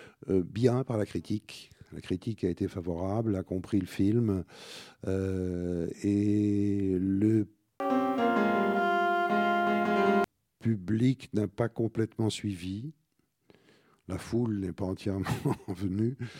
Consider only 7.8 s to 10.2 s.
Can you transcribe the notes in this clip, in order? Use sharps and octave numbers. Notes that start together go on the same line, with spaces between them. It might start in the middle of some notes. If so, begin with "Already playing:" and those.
Already playing: C#4 G4
C4
A#3 F4
G#3
G3
F4
G#3 F4
G#3
G#3 F4
G3
G#3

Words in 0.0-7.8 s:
euh, bien par la critique. La critique a été favorable, a compris le film, euh, et le